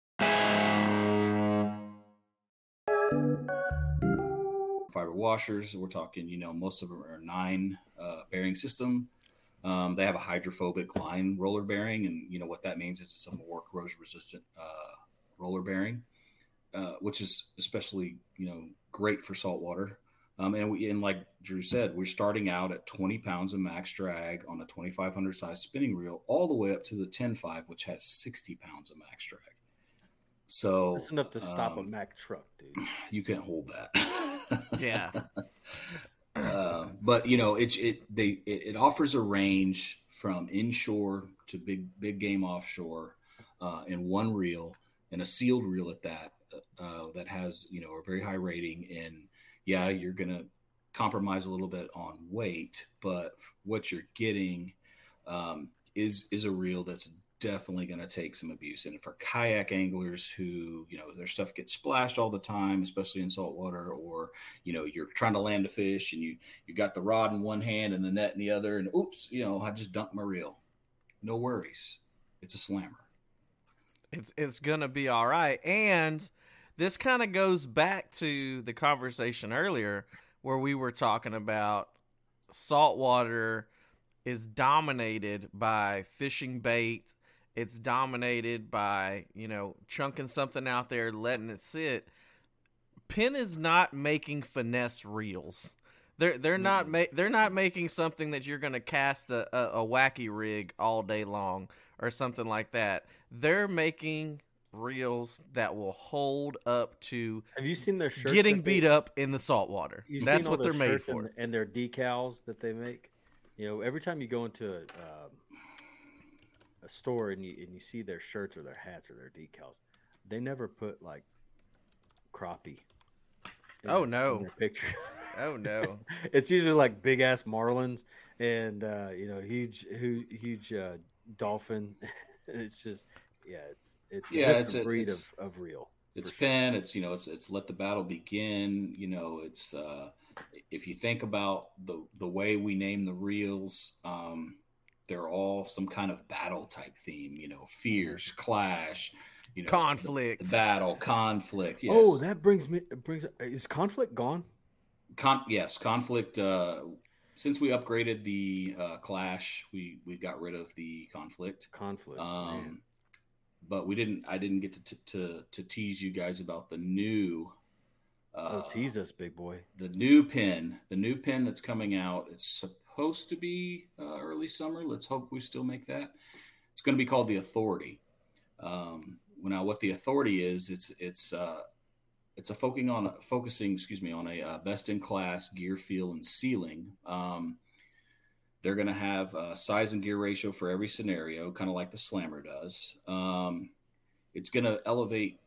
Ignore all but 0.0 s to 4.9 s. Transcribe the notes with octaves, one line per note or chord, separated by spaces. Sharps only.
G#2 G#3 E5 G#5
G#4 D5 E5 G#5
D3 B3
C#5 F#5
D2
C#3 E3 G3 F5
G4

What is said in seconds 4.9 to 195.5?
fiber washers. We're talking, you know, most of them are nine uh, bearing system. Um, they have a hydrophobic line roller bearing, and you know what that means is it's a more corrosion resistant uh, roller bearing, uh, which is especially you know great for saltwater. Um, and we, and like Drew said, we're starting out at 20 pounds of max drag on a 2500 size spinning reel, all the way up to the 10.5, which has 60 pounds of max drag. So That's enough to stop a um, Mack truck, dude. you can't hold that. Yeah. Uh, but you know, it's it they it, it offers a range from inshore to big big game offshore uh, in one reel and a sealed reel at that uh, that has you know a very high rating. And yeah, you're gonna compromise a little bit on weight, but what you're getting um, is is a reel that's definitely going to take some abuse. And for kayak anglers who, you know, their stuff gets splashed all the time, especially in salt water, or you know, you're trying to land a fish and you you got the rod in one hand and the net in the other, and oops, you know, I just dunked my reel. No worries, it's a slammer. it's it's gonna be all right. And this kind of goes back to the conversation earlier where we were talking about saltwater is dominated by fishing bait. It's dominated by you know chunking something out there, letting it sit. Penn is not making finesse reels. They're they're not ma- they're not making something that you're gonna cast a, a, a wacky rig all day long or something like that. They're making reels that will hold up to Have you seen their shirts? getting that they- beat up in the saltwater. You That's what they're made for. and, and their decals that they make. You know, every time you go into a, um, a store and you and you see their shirts or their hats or their decals, they never put like crappie. in Oh, their- no. in their picture. Oh no. it's usually like big ass marlins and uh, you know huge hu- huge uh, dolphin. and it's just yeah, it's it's Yeah, a it's a- breed it's- of, of reel. It's for sure. Penn. It's you know, it's it's let the battle begin. You know, it's uh, if you think about the the way we name the reels, um, they're all some kind of battle type theme. You know, fierce, clash, you know, Conflict. the battle, conflict. Yes. Oh, that brings me brings is conflict gone? Con- yes, conflict. Uh, since we upgraded the uh, clash, we we got rid of the conflict. Conflict. man. Um, but we didn't. I didn't get to to to, to tease you guys about the new. Uh, oh, tease us, big boy. the new Penn, the new Penn that's coming out. It's supposed to be uh, early summer. Let's hope we still make that. It's going to be called the Authority. Um, now, what the Authority is, it's it's uh, it's a focusing on focusing, excuse me, on a uh, best in class gear feel and sealing. Um, they're going to have a size and gear ratio for every scenario, kind of like the Slammer does. Um, it's going to elevate